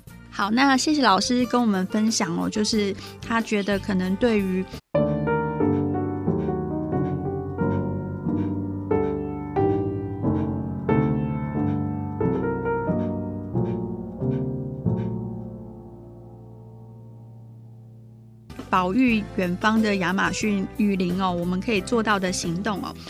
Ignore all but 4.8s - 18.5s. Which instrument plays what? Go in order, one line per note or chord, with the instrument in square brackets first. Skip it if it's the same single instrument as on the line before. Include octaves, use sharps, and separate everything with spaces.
[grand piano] D#2 D3 A3 D5
A#4
G2 D3 G3 A#3 A4
F#4
D#2 D#3 F#3 A3 G4
F#4
D#4
F#1 F#2 D3 F#4
G4
G1 G2 F#3 A#3 A#4
G2 D#3 F#3 A#3
D2 D3 G3 A4
A1 G2 D#3 G4
F#1 F#2 D#3 A3
D2 C3 D#3 A3 A4
G2 D3 A3
C2 C3 F#3 A4
A4
A#4
A#4
G2 F#3 A#3 D#5
A#1 A#2 F#3 A3
D2 C3 G3 A#3
A#1 A#2 F#3 A3